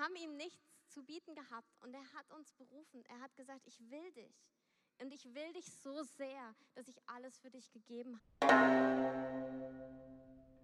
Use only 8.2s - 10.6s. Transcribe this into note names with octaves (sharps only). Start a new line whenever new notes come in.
C#3
C3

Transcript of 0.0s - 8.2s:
haben ihm nichts zu bieten gehabt und er hat uns berufen. Er hat gesagt, ich will dich. Und ich will dich so sehr, dass ich alles für dich gegeben